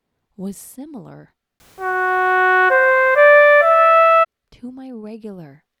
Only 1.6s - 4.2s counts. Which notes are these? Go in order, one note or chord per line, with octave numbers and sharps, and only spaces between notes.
F#4
C5
D5
E5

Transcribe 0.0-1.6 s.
was similar